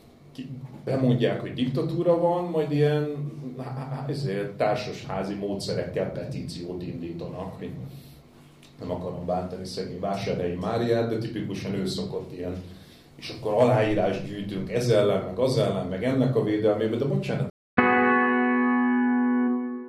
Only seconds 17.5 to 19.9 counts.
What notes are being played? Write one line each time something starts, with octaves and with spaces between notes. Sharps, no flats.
B3 F#4 G#4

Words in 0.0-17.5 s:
ki, bemondják, hogy diktatúra van, majd ilyen ezért társasházi módszerekkel petíciót indítanak. Hogy nem akarom bántani szegény vásárhelyi Máriát, de tipikusan ő szokott ilyen és akkor aláírás gyűjtünk ez ellen, meg az ellen, meg ennek a védelmében, de bocsánat,